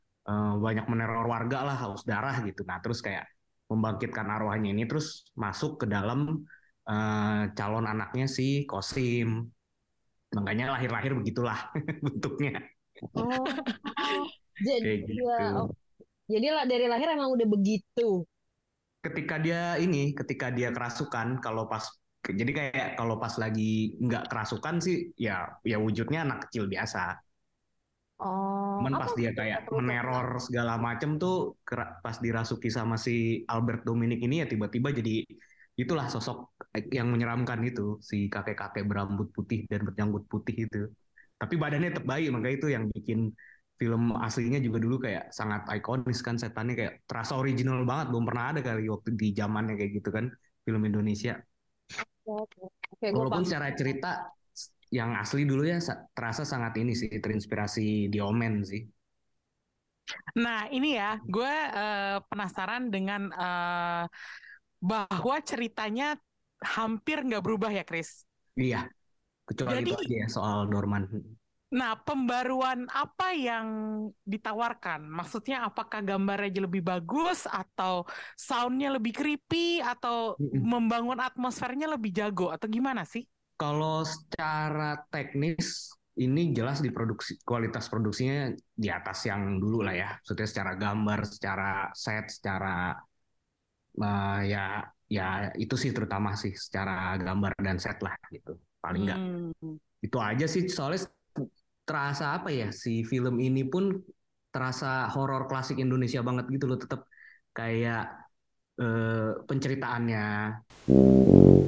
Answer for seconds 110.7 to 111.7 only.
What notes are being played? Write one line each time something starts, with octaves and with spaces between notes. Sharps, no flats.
C2
F#1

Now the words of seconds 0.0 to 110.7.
eh, banyak meneror warga lah, haus darah gitu. Nah, terus kayak membangkitkan arwahnya ini terus masuk ke dalam eh, calon anaknya si Kosim. Makanya lahir-lahir begitulah bentuknya. Oh, jadi Kayak gitu. ya. Jadi lah dari lahir emang udah begitu. ketika dia ini, ketika dia kerasukan, kalau pas jadi kayak kalau pas lagi nggak kerasukan sih, ya ya wujudnya anak kecil biasa. Oh, Cuman pas dia kayak meneror segala macem tuh, pas dirasuki sama si Albert Dominic ini ya tiba-tiba jadi itulah sosok yang menyeramkan itu, si kakek-kakek berambut putih dan berjanggut putih itu. Tapi badannya tetap baik, makanya itu yang bikin film aslinya juga dulu kayak sangat ikonis kan setannya kayak terasa original banget, belum pernah ada kali waktu di zamannya kayak gitu kan film Indonesia. Oke, Walaupun paham. secara cerita yang asli dulu ya sa- terasa sangat ini sih terinspirasi di Omen sih. Nah, ini ya, gue eh, penasaran dengan eh, bahwa ceritanya hampir nggak berubah ya, Chris. Iya, kecuali Jadi- itu aja ya soal Dorman. Nah, pembaruan apa yang ditawarkan? Maksudnya apakah gambarnya jadi lebih bagus atau soundnya lebih creepy atau membangun atmosfernya lebih jago atau gimana sih? Kalau secara teknis ini jelas di produksi kualitas produksinya di atas yang dulu lah ya. Maksudnya secara gambar, secara set, secara eh, ya ya itu sih terutama sih secara gambar dan set lah gitu. Paling nggak Hmm. itu aja sih soalnya terasa apa ya si film ini pun terasa horor klasik Indonesia banget gitu loh tetap kayak eh, penceritaannya